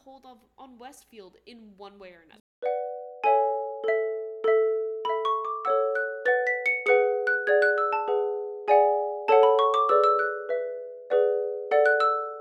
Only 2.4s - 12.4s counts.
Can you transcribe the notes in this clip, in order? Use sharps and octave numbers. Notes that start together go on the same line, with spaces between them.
B4 D5 F#5
A4 C#5 E5 G#5
A4 E5
A4 E5
A4 E5 B5
C#6
D6
A4 C#5 F#5 E6
F#6
B4 F#5 A6
B6
C#7
G#4 B4 F#5 C#7
F#6
G#4 D5 F#5 G#6
F#6
E6
A5
G#4 B4 F#5
G#4 D5 F#5 G#5
A4 C#5 F#5 A5
B5
C#6
D6
G#4 B4 D5 E6
E6
F#6
B4 E5
G#4 B4 D5 F#5
A4 D5 F#5
F#6
E6